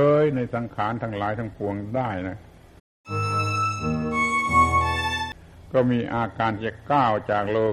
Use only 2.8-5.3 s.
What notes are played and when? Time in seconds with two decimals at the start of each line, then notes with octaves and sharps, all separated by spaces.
3.08 G#2 D#3 E6
3.78 D#2 D#3
4.12 C#6
4.47 E2 B2 C#6
4.82 A5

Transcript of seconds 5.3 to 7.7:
ก็มีอาการจะก้าวจากโล